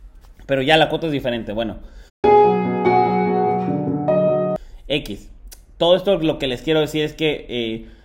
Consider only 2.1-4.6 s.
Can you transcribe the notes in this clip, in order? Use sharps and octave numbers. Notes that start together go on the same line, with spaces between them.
B2 G#4 G#5
F#3
B2
B2 F#4 F#5
F#3
B2
F#3
D3
D3
F#3 D#5
F#3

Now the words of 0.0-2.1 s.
Pero ya la cuota es diferente. Bueno,